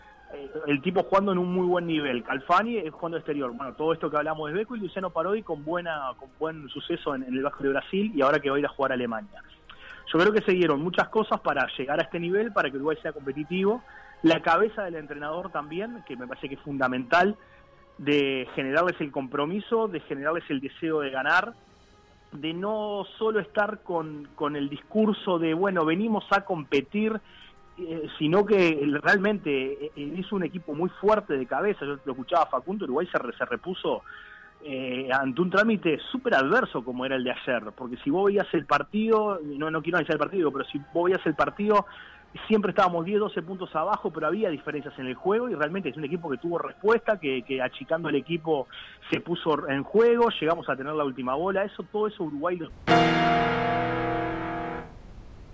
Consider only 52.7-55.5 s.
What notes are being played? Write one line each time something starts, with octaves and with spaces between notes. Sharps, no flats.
B1 B2 E3 A#4 F5